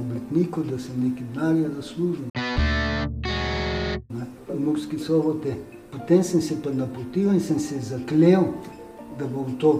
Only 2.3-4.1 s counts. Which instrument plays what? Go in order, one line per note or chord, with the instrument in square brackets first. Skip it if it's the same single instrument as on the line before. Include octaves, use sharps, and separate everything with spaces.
[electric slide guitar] B2 B3
[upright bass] D2 A#2 [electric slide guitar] D3 A3
[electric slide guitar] G#3 F#4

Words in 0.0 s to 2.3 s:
oblitniku, da sem nekaj denarja zaslužil